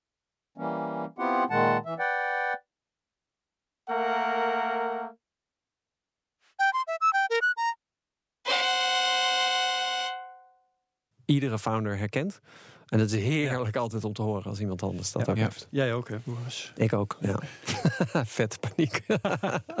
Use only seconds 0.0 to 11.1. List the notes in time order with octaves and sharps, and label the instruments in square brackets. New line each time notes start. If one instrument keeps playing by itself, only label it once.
[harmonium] E3 G3 A#3 C#4
B3 C4 E4 F4 G4 F#5
A#2 D#3 G#3 F#5 A5
E3 E5
B4 D5 F#5 G5
[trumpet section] A3 A#3 A#4 F#5
[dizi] G5
C6
E5
E6
G5
A#4
F#6
A#5
[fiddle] C5 F#5